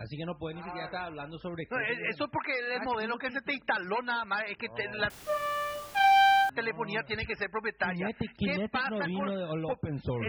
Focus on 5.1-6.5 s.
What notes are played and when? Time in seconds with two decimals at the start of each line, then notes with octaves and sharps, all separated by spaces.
5.28 D5
5.96 G5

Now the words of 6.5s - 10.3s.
telefonía tiene que ser propietaria. Kinetic- ¿Qué Kinetic pasa con- open source.